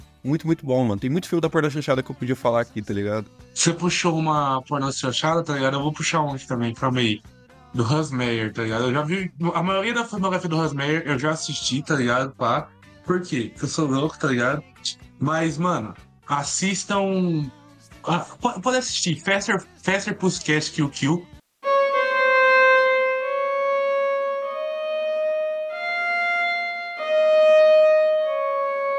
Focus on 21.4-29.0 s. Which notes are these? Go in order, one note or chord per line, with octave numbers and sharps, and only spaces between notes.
C#5
C5
C#5
D#5
F5
D#5
C#5